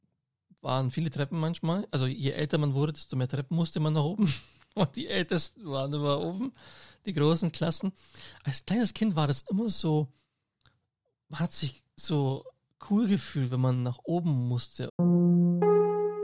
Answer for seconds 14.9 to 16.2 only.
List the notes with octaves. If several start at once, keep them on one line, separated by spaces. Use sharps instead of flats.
F3
G#4